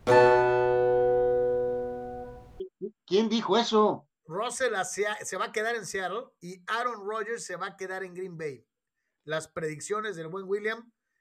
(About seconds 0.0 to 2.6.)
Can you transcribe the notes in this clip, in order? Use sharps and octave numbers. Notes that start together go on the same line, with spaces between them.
B2 B3 D5 A5